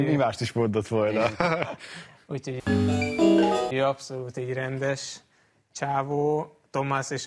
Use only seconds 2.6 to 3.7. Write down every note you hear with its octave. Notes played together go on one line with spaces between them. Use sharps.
G2 C#3 B3
D3 F#5
D7
G2 G#3 E4 A#5
A#4 G#5
F#3 B4 D#5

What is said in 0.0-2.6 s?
ő- mi mást is mondott volna. Úgyhogy